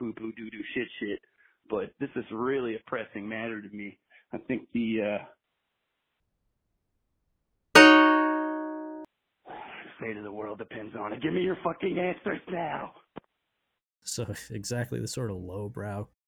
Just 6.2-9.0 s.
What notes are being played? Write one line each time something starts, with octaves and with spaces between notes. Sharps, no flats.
D#4 F#4 C#5 D#5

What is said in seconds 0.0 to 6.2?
poo poo doo doo shit shit, but this is really a pressing matter to me. I think the uh